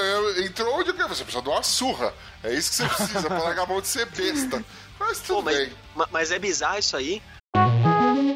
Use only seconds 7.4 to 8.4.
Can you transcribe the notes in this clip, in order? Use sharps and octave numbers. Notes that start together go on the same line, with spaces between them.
G#2 F#4
B2
A#2
E3 G#4
B3
C#4